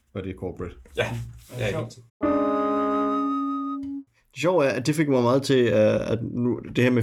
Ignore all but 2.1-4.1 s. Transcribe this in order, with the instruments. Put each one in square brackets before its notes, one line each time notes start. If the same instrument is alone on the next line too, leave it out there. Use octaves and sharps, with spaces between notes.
[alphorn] G#3 [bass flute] C#4 [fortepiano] D4 [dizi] D#6